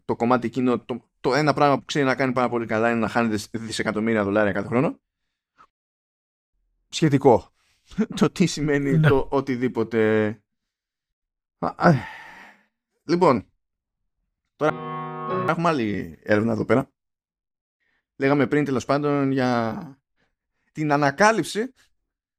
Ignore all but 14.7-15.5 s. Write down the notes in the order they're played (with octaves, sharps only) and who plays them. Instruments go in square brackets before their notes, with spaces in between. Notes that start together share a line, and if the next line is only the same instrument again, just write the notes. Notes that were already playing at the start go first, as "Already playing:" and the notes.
Already playing: [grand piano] D#3 [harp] B3 D#4 F#4
[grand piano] B2 [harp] F#3 B3 F#4 C#5 E5